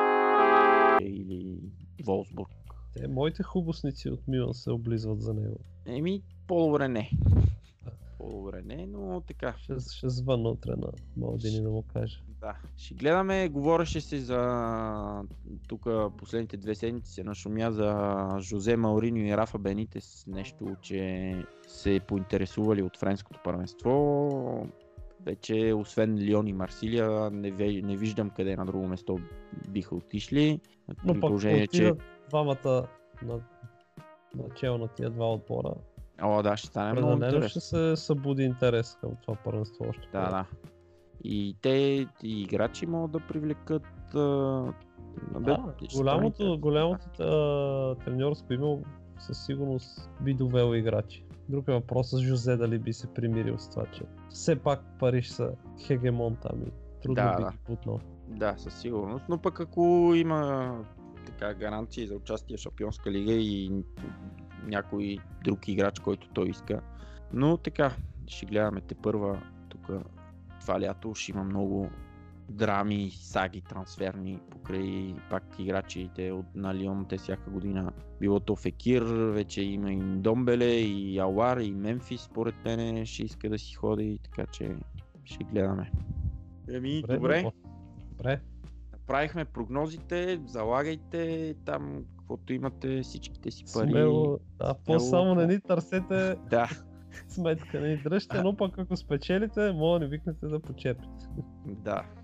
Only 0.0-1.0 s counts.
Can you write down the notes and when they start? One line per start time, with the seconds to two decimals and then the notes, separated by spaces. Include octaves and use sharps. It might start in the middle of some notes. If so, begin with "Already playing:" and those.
Already playing: C4 D#4 F#4 G#4
0.37 A3 C4 E4 G4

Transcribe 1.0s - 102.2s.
или Волсбург. Те, моите хубосници от Милан се облизват за него. Еми, по-добре не. По-добре не, но така. Ще, ще звънна утре на Малдини да му каже. Да, ще гледаме. Говореше се за тук последните две седмици се нашумя за Жозе Мауриньо и Рафа Бенитес. Нещо, че се поинтересували от френското първенство. Вече освен Лион и Марсилия не, ве- не виждам къде на друго место биха отишли. Но пък че... двамата на, на чел на тия два отбора. О, да, ще стане много Определено интересно. ще се събуди интерес към това първенство още. Да, да. И те и играчи могат да привлекат. А... бе, Да, голямото, голямото а, треньорско име със сигурност би довело играчи. Друг е въпросът с Жозе дали би се примирил с това, че все пак Париж са хегемон там и трудно Да, би да. ги путнал. Да, със сигурност, но пък ако има така гаранции за участие в Шампионска лига и някой друг играч, който той иска. Но така, ще гледаме те първа тук това лято, ще има много драми, саги трансферни покрай пак играчите от на Лион, те всяка година било то Фекир, вече има и Домбеле, и Алар, и Мемфис, според мен ще иска да си ходи, така че ще гледаме. Еми, добре. но- Добре. Направихме прогнозите, залагайте там каквото имате, всичките си пари. Смело, да, по-само не ни търсете Да, сметка, не ни дръжте, но пък ако спечелите, мога да ни викнете да почерпите. да.